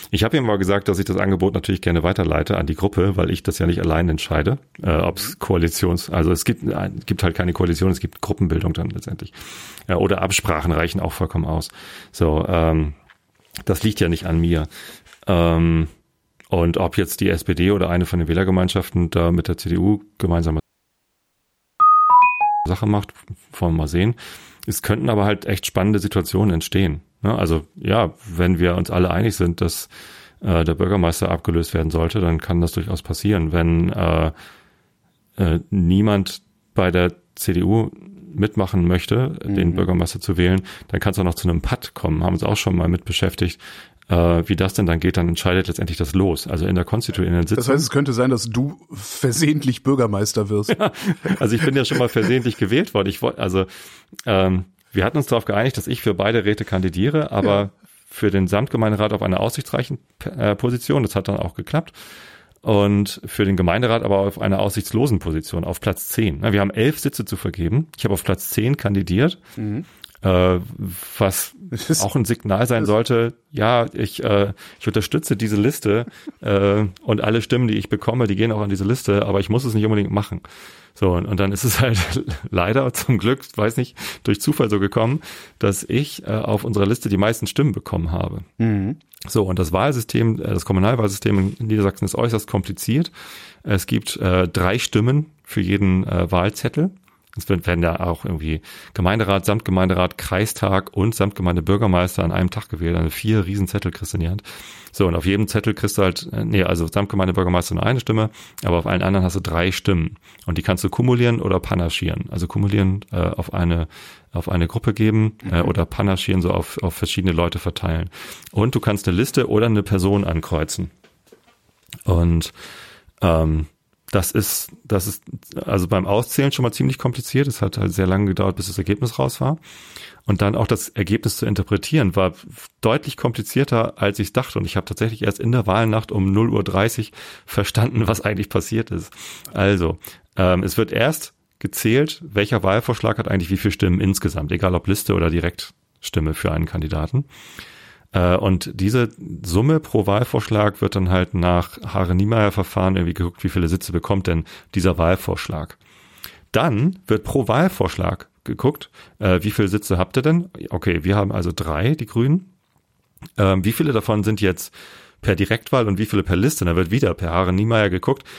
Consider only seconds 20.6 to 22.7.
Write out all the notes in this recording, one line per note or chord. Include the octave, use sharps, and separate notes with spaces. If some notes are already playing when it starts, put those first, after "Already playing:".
D#6
B5
D#7
G#5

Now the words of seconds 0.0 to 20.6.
Ich habe ihm mal gesagt, dass ich das Angebot natürlich gerne weiterleite an die Gruppe, weil ich das ja nicht allein entscheide, äh, ob es Koalitions, also es gibt, äh, gibt halt keine Koalition, es gibt Gruppenbildung dann letztendlich. Ja, oder Absprachen reichen auch vollkommen aus. So, ähm, das liegt ja nicht an mir. Ähm, und ob jetzt die SPD oder eine von den Wählergemeinschaften da mit der CDU gemeinsame